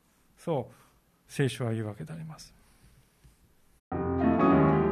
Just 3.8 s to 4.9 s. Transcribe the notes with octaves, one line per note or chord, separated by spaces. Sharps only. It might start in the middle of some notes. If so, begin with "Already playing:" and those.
F2 C3
A3 E4 D#5 F5
E3 F#3 C#4 E4 C#6 D#6
D#2 F3 G3 G#3
G4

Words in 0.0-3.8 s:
そう聖書は言うわけであります。